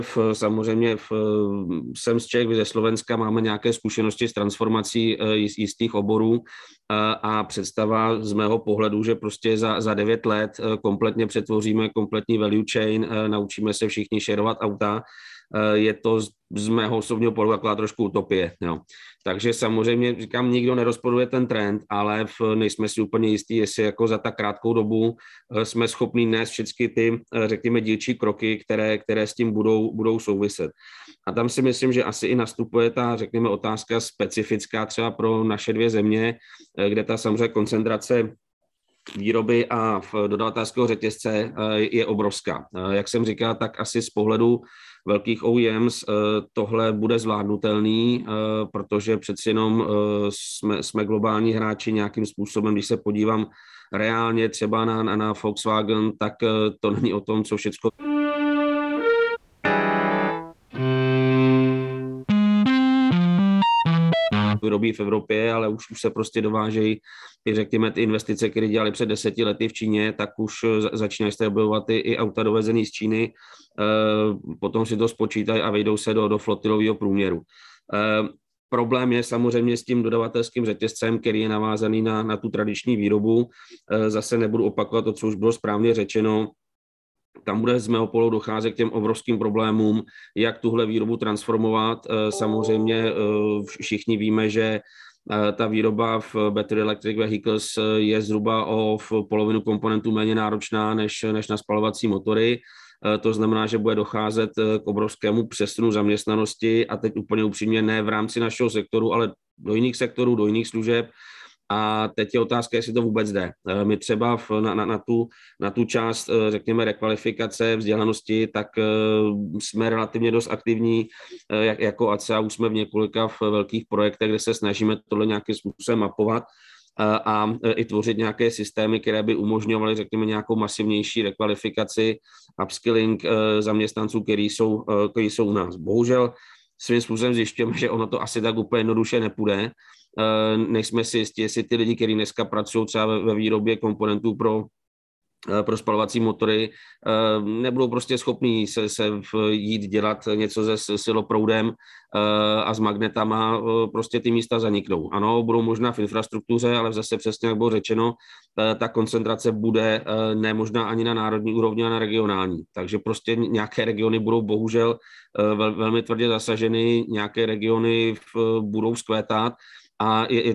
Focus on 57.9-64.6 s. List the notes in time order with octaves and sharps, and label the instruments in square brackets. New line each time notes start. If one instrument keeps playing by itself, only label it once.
[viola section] D4
A#4
[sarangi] E3 [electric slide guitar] F#3 G3 D4 [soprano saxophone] G#4 [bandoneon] C#5 D#5 G5
[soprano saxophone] A4
[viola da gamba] C3 C4
[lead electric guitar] G#3
C4
F3
G3
A#5
E3
E5
G#2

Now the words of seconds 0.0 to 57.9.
v, samozřejmě v, jsem z Čech, ze Slovenska máme nějaké zkušenosti s transformací e, jistých oborů a, a představa z mého pohledu, že prostě za, za 9 let kompletně přetvoříme kompletní value chain, naučíme se všichni šerovat auta, je to z mého osobního pohledu taková trošku utopie. Jo. Takže samozřejmě, říkám, nikdo nerozporuje ten trend, ale v, nejsme si úplně jistí, jestli jako za tak krátkou dobu jsme schopni nést všechny ty, řekněme, dílčí kroky, které, které s tím budou, budou souviset. A tam si myslím, že asi i nastupuje ta, řekněme, otázka specifická třeba pro naše dvě země, kde ta samozřejmě koncentrace výroby a v dodavatelského řetězce je obrovská. Jak jsem říkal, tak asi z pohledu velkých OEMs eh, tohle bude zvládnutelný, protože přeci jenom jsme, jsme globální hráči nějakým způsobem, když se podívám reálně třeba na, na, na Volkswagen, tak eh, to není o tom, co všechno